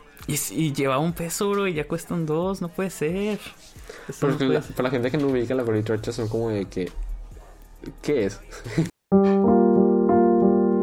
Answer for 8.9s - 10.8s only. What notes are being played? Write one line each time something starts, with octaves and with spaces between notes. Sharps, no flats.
G3
A#3 F4
G3
A#3 F4
G3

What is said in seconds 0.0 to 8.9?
Y, llevaba un peso, bro, y ya cuestan dos, no puede ser. Porque La, para la gente que no ubica, las bolitrochas son como de que. ¿Qué es?